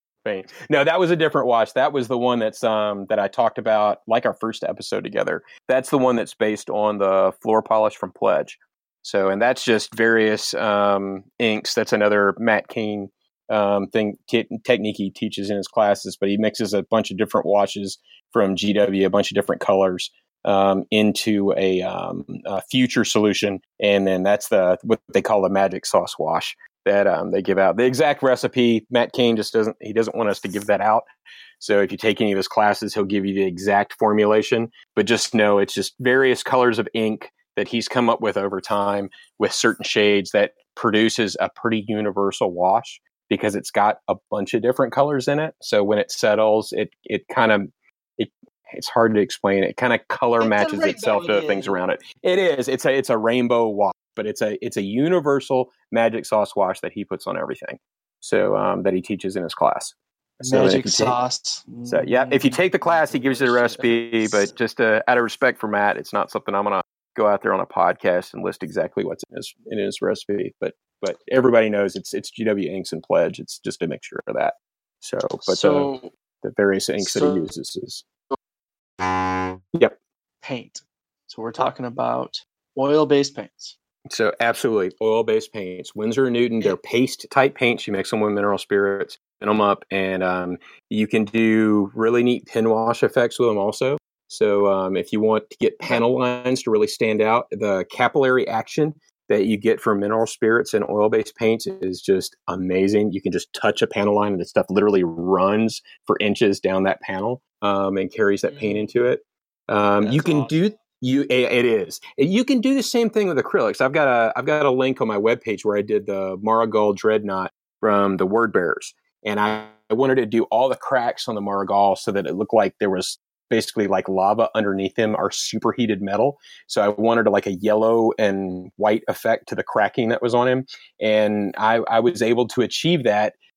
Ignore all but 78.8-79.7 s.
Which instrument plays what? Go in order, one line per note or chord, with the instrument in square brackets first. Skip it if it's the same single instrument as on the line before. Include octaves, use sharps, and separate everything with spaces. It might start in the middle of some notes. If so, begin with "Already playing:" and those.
[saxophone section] F#2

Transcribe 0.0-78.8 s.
paint. No, that was a different wash. That was the one that's um that I talked about, like our first episode together. That's the one that's based on the floor polish from Pledge. So, and that's just various um, inks. That's another Matt Kane um, thing t- technique he teaches in his classes. But he mixes a bunch of different washes from GW, a bunch of different colors um, into a, um, a future solution, and then that's the what they call the magic sauce wash that um, they give out. The exact recipe, Matt Kane just doesn't he doesn't want us to give that out. So if you take any of his classes, he'll give you the exact formulation. But just know it's just various colors of ink that he's come up with over time with certain shades that produces a pretty universal wash because it's got a bunch of different colors in it. So when it settles, it it kind of it's hard to explain. It kind of color It's matches itself to the things around it. It is. It's a it's a rainbow wash, but it's a it's a universal magic sauce wash that he puts on everything. So um, that he teaches in his class. So magic you take- sauce. So yeah, if you take the class, he gives you the recipe. But just uh, out of respect for Matt, it's not something I'm gonna go out there on a podcast and list exactly what's in his in his recipe. But but everybody knows it's it's GW inks and pledge. It's just a mixture of that. So but the, so the various inks that he uses is